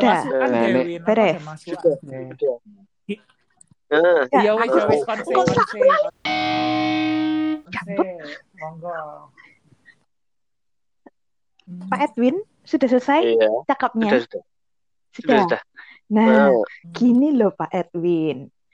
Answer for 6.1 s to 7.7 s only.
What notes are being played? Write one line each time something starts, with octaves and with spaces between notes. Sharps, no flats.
D#4 F#5